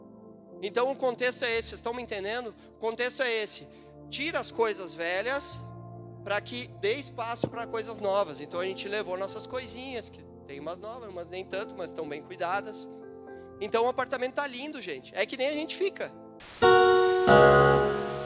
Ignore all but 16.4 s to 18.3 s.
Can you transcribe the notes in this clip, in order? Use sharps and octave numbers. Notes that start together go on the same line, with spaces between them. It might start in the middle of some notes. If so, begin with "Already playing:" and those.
F#4 A#4
C#2 C#3 G#3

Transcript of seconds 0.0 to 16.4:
Então o contexto é esse, vocês estão me entendendo? O contexto é esse: tira as coisas velhas para que dê espaço para coisas novas. Então a gente levou nossas coisinhas, que tem umas novas, mas nem tanto, mas estão bem cuidadas. Então o apartamento tá lindo, gente. É que nem a gente fica.